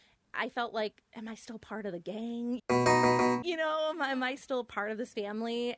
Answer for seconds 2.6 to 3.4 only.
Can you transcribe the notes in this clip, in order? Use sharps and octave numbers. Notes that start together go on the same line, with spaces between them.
B2
B2 D#4
B2
B2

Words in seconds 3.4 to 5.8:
You know, am I, am I still part of this family?